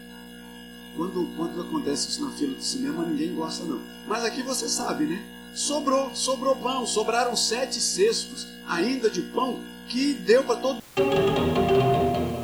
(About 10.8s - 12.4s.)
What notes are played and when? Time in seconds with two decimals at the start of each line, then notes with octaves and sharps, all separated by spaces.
10.97 C#4 G4
11.12 G#4
11.16 E3 G4
11.28 G#4
11.36 E2 A#4
11.56 G3 F4
11.69 G4
11.75 C3
11.80 F4
11.94 E2
12.15 A#2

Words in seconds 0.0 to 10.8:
Quando, quando acontece isso na fila do cinema, ninguém gosta não. Mas aqui você sabe, né? Sobrou, sobrou pão, sobraram sete cestos ainda de pão que deu para todo